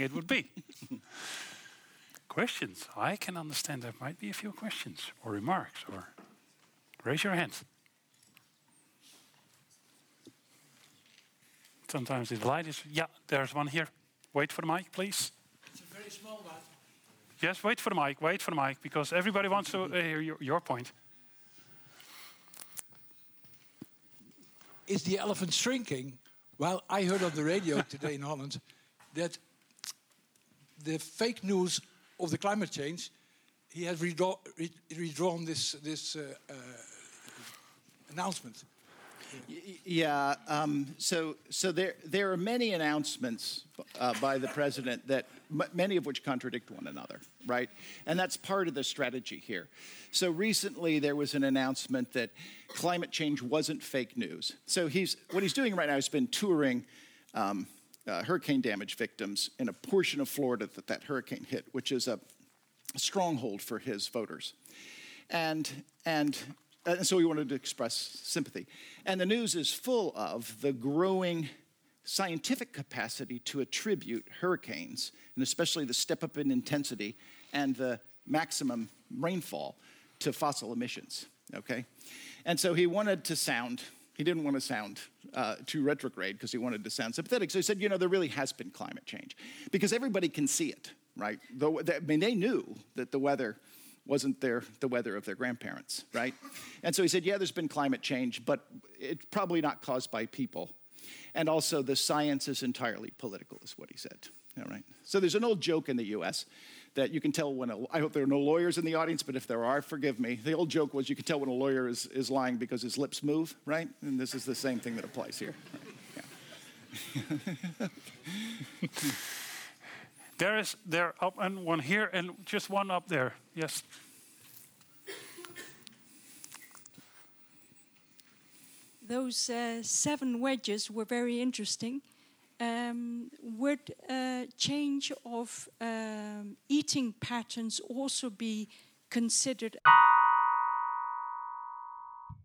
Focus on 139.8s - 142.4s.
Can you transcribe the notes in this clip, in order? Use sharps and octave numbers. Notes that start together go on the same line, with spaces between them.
A#5 B5 C#6 D#6 F#6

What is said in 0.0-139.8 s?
it would be. questions? I can understand there might be a few questions or remarks or raise your hand. Sometimes the light is, yeah, there's one here. Wait for the mic, please. It's a very small one. Yes, wait for the mic, wait for the mic, because everybody wants to uh, hear your, your point. Is the elephant shrinking well, I heard on the radio today in Holland that the fake news of the climate change, he has redraw, redrawn this, this uh, uh, announcement. Yeah, um, so so there there are many announcements uh, by the president that many of which contradict one another, right? And that's part of the strategy here. So recently there was an announcement that climate change wasn't fake news. So he's what he's doing right now is been touring. Um, uh, hurricane damage victims in a portion of Florida that that hurricane hit, which is a stronghold for his voters. And, and and so we wanted to express sympathy. And the news is full of the growing scientific capacity to attribute hurricanes, and especially the step up in intensity and the maximum rainfall, to fossil emissions. Okay? And so he wanted to sound, he didn't want to sound uh, too retrograde because he wanted to sound sympathetic. So he said, you know, there really has been climate change because everybody can see it, right? Though, I mean, they knew that the weather wasn't their, the weather of their grandparents, right? And so he said, yeah, there's been climate change, but it's probably not caused by people. And also, the science is entirely political, is what he said. All right. So there's an old joke in the U.S. that you can tell when a, I hope there are no lawyers in the audience, but if there are, forgive me. The old joke was you can tell when a lawyer is, is lying because his lips move, right? And this is the same thing that applies here. Right? Yeah. There is there up and one here and just one up there. Yes. Those uh, seven wedges were very interesting. um, would a change of um, eating patterns also be considered